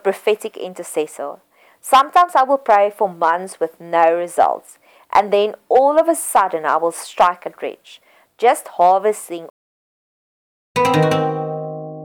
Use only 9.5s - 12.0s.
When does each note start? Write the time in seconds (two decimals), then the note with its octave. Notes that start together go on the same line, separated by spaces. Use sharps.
10.76 B3
10.85 C4
10.94 D#3
11.02 F#4
11.11 C4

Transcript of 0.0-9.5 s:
prophetic intercessor. Sometimes I will pray for months with no results, and then all of a sudden I will strike it rich, just harvesting